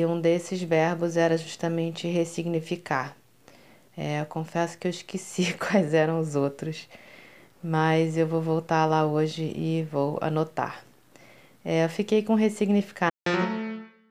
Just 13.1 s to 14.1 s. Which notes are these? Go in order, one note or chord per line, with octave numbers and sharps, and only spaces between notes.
F3
F#3
A3